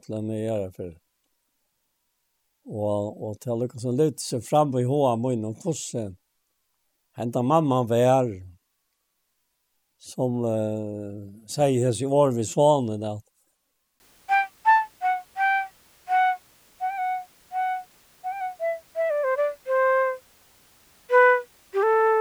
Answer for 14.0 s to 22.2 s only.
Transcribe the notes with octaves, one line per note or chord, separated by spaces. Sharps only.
G5
A5
F#5
G5
F#5
F#5
G5
F#5
F#5
F#5
G5
F#5
E5
E5
D5
C5
D5
C5
B4
G4
A4